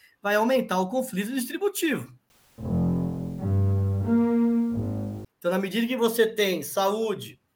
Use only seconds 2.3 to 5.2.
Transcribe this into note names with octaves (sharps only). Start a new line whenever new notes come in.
F1
G2
A#3
G#1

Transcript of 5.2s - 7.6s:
Então, na medida que você tem saúde,